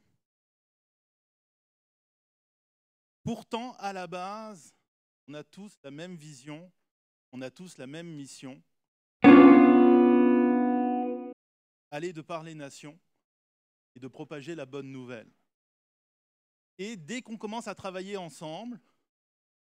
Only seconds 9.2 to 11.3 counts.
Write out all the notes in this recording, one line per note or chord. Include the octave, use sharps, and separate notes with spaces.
B3 C#4 D4 F4